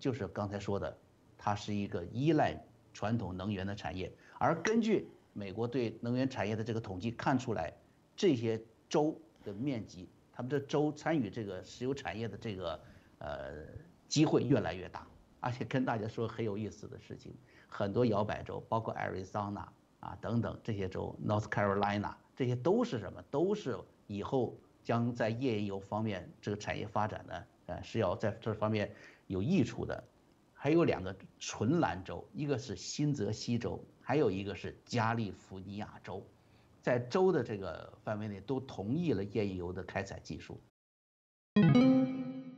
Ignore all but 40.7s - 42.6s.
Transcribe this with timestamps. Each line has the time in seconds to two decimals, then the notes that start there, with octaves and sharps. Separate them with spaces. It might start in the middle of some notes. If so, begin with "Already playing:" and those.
41.56 G#3
41.62 E3
41.69 C#3
41.75 B3
41.81 C4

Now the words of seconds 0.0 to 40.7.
就是刚才说的，它是一个依赖传统能源的产业，而根据。美国对能源产业的这个统计看出来，这些州的面积，他们这州参与这个石油产业的这个呃机会越来越大，而且跟大家说很有意思的事情，很多摇摆州，包括 Arizona 啊等等这些州，North Carolina 这些都是什么？都是以后将在页岩油方面这个产业发展呢，呃是要在这方面有益处的。还有两个纯蓝州，一个是新泽西州，还有一个是加利福尼亚州，在州的这个范围内都同意了页岩油的开采技术。